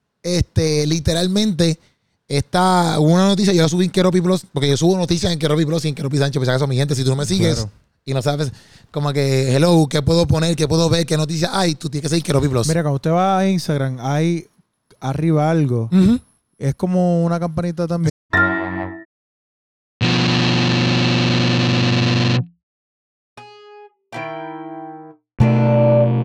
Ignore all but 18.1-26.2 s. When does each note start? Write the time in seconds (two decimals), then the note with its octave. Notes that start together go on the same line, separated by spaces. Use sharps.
18.33 F#2 E4 C6 F6 A6 A#6
20.02 B2 F3
23.37 G#4
24.13 D#3 E4 G5
25.40 B2 D3 D#3 A3 D4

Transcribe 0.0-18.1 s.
este, literalmente, está, hubo una noticia, yo la subí en Keropi Plus, porque yo subo noticias en Keropi Plus y en Keropi Sánchez, pues acaso mi gente, si tú no me sigues Claro. y no sabes, como que, hello, ¿qué puedo poner? ¿Qué puedo ver? ¿Qué noticias hay? Tú tienes que seguir Keropi Plus. Mira, cuando usted va a Instagram, hay arriba algo. Ujú. Es como una campanita también.